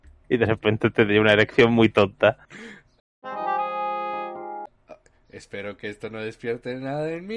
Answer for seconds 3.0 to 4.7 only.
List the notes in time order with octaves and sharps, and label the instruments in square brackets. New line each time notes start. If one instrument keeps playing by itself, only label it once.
[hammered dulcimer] G#3 [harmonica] C4
[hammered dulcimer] G3 [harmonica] D#4
[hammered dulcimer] F3 G#3
[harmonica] G4
G#4
[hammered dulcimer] D#4 G4
F4 G#4